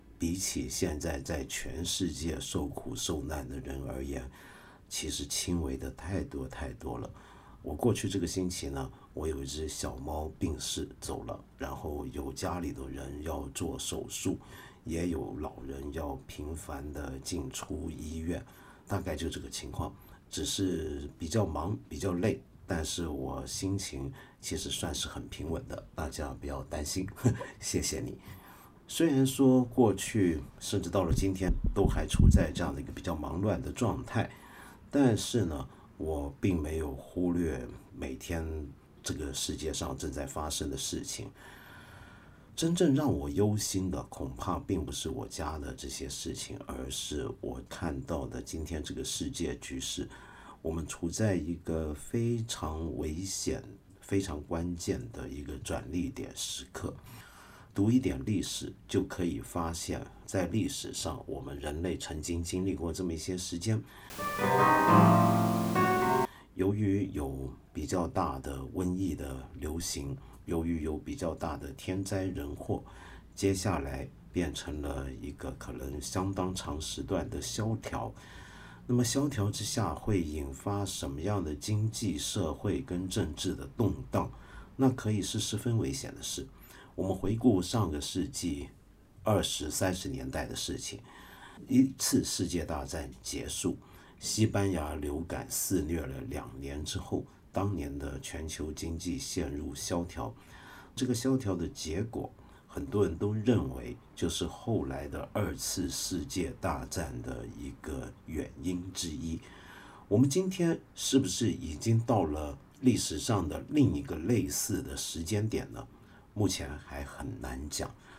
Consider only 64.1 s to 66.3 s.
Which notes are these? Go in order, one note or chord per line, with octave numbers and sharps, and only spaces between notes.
D5
C3 B3 B4
C4 C#4 D#4
A2 F3 G3 F4
F#4 C#5
C3